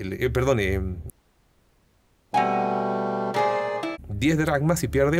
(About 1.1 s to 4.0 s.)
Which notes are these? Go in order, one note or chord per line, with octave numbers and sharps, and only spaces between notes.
B2 G3 A3 C4 F#5 G#5
A#2 G#4 C5 D5
E4